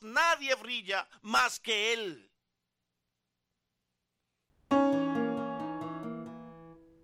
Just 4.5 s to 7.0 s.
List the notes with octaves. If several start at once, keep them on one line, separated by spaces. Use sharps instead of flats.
C#4 D#4 C#5
E3
A#3
E3
D#4
E3
A#3
E3